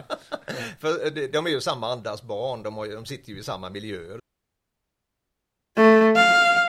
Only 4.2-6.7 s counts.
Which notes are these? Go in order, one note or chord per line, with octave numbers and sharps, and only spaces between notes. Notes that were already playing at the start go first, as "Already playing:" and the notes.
A3
F5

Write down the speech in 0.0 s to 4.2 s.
För de är ju samma andas barn, de, har, de sitter ju i samma miljöer